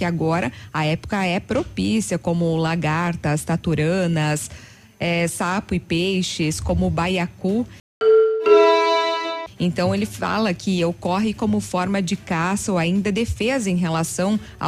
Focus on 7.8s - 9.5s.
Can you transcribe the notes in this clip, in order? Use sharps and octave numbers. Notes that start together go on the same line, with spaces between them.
A4
E4 G#4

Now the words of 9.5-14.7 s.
Então ele fala que ocorre como forma de caça ou ainda defesa em relação a